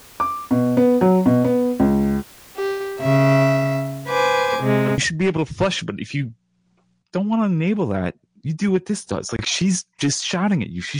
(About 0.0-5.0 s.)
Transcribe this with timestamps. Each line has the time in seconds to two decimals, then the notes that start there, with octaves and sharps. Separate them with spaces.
0.20 D6
0.51 B2
0.77 B3
1.01 F#3
1.26 B2
1.44 B3
1.80 C#2
2.55 G4
3.00 C#3 E5
4.08 B4 C5 G#5 D6
4.60 C3 G#3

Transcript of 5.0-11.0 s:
should be able to flush. But if you don't want to enable that, you do what this does. Like she's just shouting at you. She's